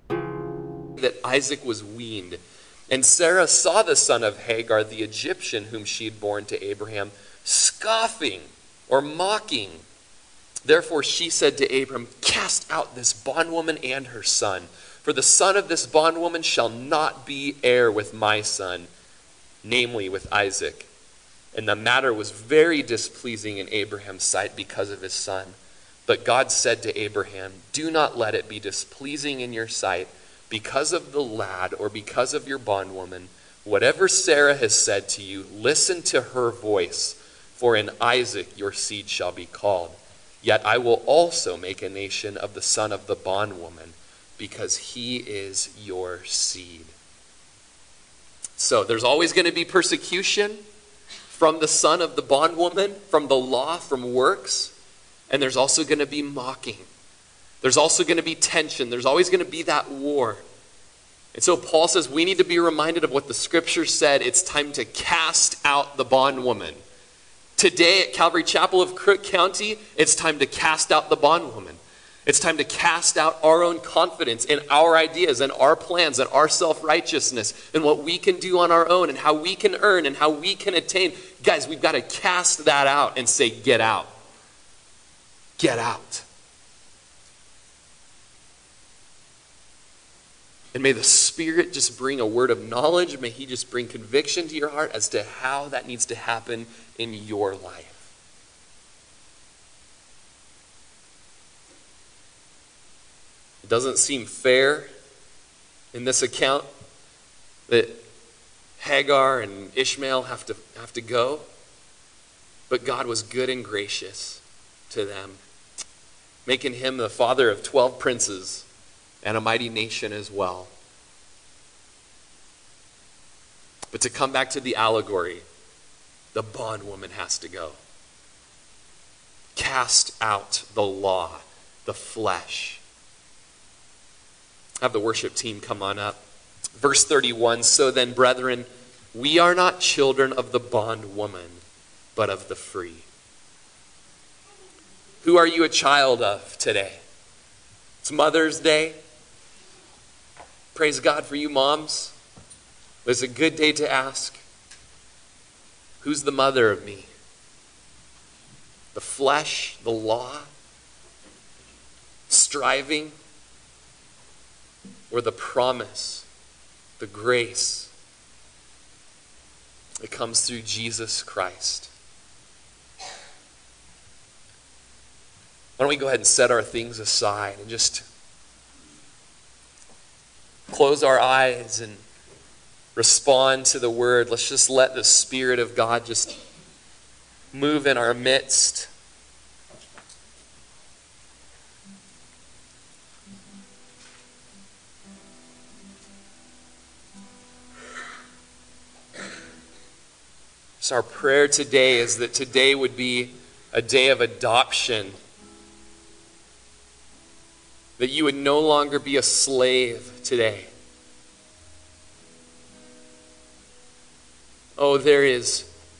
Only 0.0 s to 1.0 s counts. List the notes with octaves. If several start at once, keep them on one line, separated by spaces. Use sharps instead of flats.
C#3 E3 F3 C4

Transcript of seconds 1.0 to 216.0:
that Isaac was weaned. And Sarah saw the son of Hagar, the Egyptian, whom she had borne to Abraham, scoffing or mocking. Therefore she said to Abram, Cast out this bondwoman and her son, for the son of this bondwoman shall not be heir with my son, namely with Isaac. And the matter was very displeasing in Abraham's sight because of his son. But God said to Abraham, Do not let it be displeasing in your sight because of the lad or because of your bondwoman, whatever Sarah has said to you, listen to her voice, for in Isaac your seed shall be called. Yet I will also make a nation of the son of the bondwoman, because he is your seed. So there's always going to be persecution from the son of the bondwoman, from the law, from works, and there's also going to be mocking there's also going to be tension. There's always going to be that war. And so Paul says we need to be reminded of what the scripture said. It's time to cast out the bondwoman. Today at Calvary Chapel of Crook County, it's time to cast out the bondwoman. It's time to cast out our own confidence in our ideas and our plans and our self righteousness and what we can do on our own and how we can earn and how we can attain. Guys, we've got to cast that out and say, Get out. Get out. And may the Spirit just bring a word of knowledge. May He just bring conviction to your heart as to how that needs to happen in your life. It doesn't seem fair in this account that Hagar and Ishmael have to, have to go, but God was good and gracious to them, making him the father of 12 princes and a mighty nation as well. But to come back to the allegory, the bondwoman has to go. Cast out the law, the flesh. Have the worship team come on up. Verse 31 So then, brethren, we are not children of the bondwoman, but of the free. Who are you a child of today? It's Mother's Day. Praise God for you, moms. But it's a good day to ask who's the mother of me? The flesh, the law, striving, or the promise, the grace that comes through Jesus Christ? Why don't we go ahead and set our things aside and just close our eyes and respond to the word. Let's just let the Spirit of God just move in our midst. So, our prayer today is that today would be a day of adoption that you would no longer be a slave today. Oh, there is